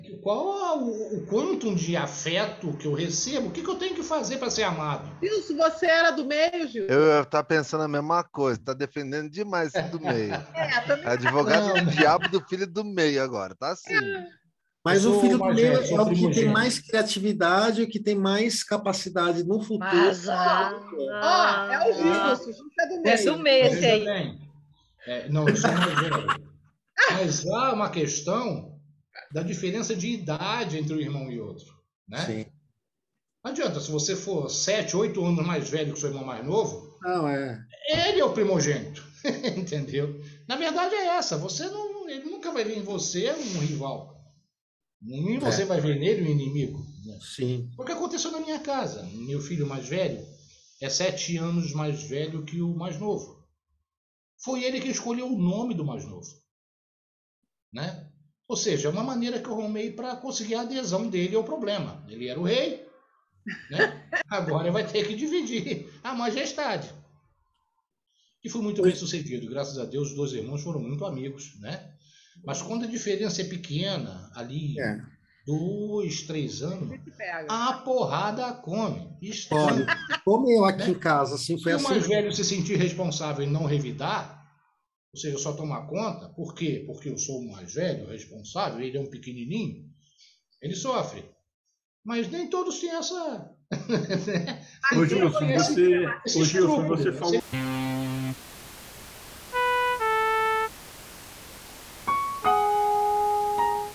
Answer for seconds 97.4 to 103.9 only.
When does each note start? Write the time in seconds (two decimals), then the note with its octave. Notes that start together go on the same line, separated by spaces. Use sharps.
97.53 C3
99.54 B4
100.01 A4
102.07 C#6
102.44 G#4 F#5 D#6
103.58 A#5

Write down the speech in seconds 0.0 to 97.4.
é. qual é o, o quanto de afeto que eu recebo? O que, que eu tenho que fazer para ser amado? Isso, você era do meio, Gil? Eu estava pensando a mesma coisa, está defendendo demais do meio. É, também. Advogado do diabo do filho do meio agora, tá assim. Mas o filho do meio é o que tem mais criatividade, o que tem mais capacidade no futuro. Mas, ah, ah, é o Gilson, é do meio. É do meio esse aí. É, não, eu sou mais velho. Mas há uma questão da diferença de idade entre um irmão e outro. Né? Sim. Não adianta, se você for sete, oito anos mais velho que seu irmão mais novo, não, é. ele é o primogênito. Entendeu? Na verdade é essa. Você não, ele nunca vai ver em você um rival. Nem você é. vai ver nele o inimigo. Né? Sim. O que aconteceu na minha casa. Meu filho mais velho é sete anos mais velho que o mais novo. Foi ele que escolheu o nome do mais novo. Né? Ou seja, é uma maneira que eu arrumei para conseguir a adesão dele ao problema. Ele era o rei, né? agora vai ter que dividir a majestade. E foi muito bem sucedido. Graças a Deus, os dois irmãos foram muito amigos. Né? Mas quando a diferença é pequena, ali, é. dois, três anos, a porrada come. Olha, como eu aqui né? em casa, assim, foi se assim. Se o mais velho se sentir responsável e não revidar, ou seja, só tomar conta, por quê? Porque eu sou o mais velho, responsável, ele é um pequenininho, ele sofre. Mas nem todos têm essa. Ô, Gilson, você, ô, Gilson, você falou